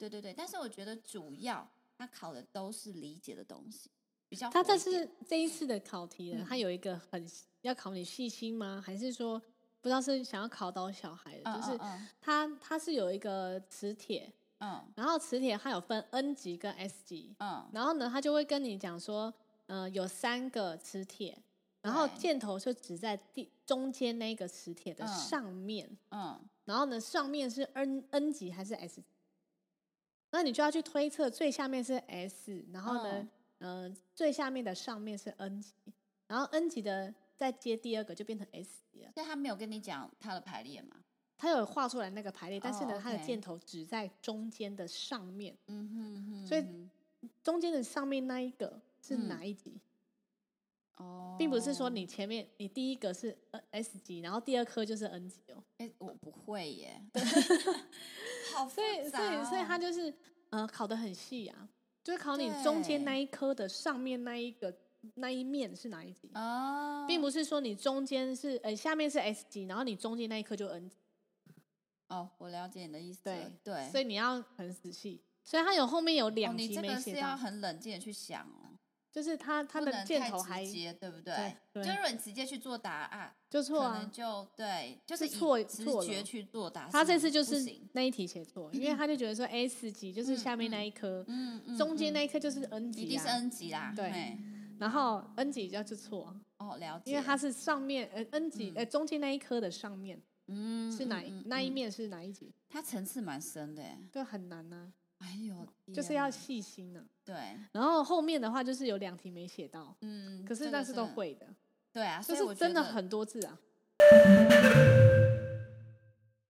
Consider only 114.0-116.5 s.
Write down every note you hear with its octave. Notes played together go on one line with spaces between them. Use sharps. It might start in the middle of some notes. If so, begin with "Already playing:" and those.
Already playing: D5
A3
G3
A3
A#3 D5
A3 C5
A#4
D3 C5
A#2
A2
A2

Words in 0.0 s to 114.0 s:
对对对，但是我觉得主要他考的都是理解的东西。比较他这是这一次的考题呢，他有一个很要考你细心吗？还是说不知道是想要考倒小孩的？就是 他他是有一个磁铁，嗯，然后磁铁它有分 N 级跟 S 级，嗯，然后呢，他就会跟你讲说，嗯，有三个磁铁，然后箭头就指在第中间那个磁铁的上面，嗯，然后呢，上面是 N N 级还是 S？那你就要去推测最下面是 S，然后呢？嗯、呃，最下面的上面是 N 级，然后 N 级的再接第二个就变成 S 级了。所以他没有跟你讲它的排列吗？他有画出来那个排列，但是呢，它、oh, okay. 的箭头只在中间的上面。嗯哼哼。所以中间的上面那一个是哪一级？哦、嗯，并不是说你前面你第一个是 S 级，然后第二颗就是 N 级哦。哎，我不会耶。好。所以所以所以他就是呃考的很细啊。就是考你中间那一颗的上面那一个 那一面是哪一级哦，并不是说你中间是呃下面是 S 级，然后你中间那一颗就 N 级。哦，我了解你的意思。对对，所以你要很仔细。所以他有后面有两题没写到。你这个是要很冷静的去想哦。就是他他的箭头还直接，对不对？对，就如果你直接去做答案，就错啊，可能就对，就是错直觉去做答案。他这次就是那一题写错，因为他就觉得说 S 级就是下面那一颗，嗯嗯，中间那一颗就是 N 级，一定是 N 级啦。对，然后 N 级就就错。哦，了解。因为它是上面呃 N 级呃中间那一颗的上面，嗯，是哪那一面是哪一级？它层次蛮深的，对，很难呐。哎呦，就是要细心呢。对，然后后面的话就是有两题没写到，嗯，可是但是都会的。对啊，就是真的很多字啊。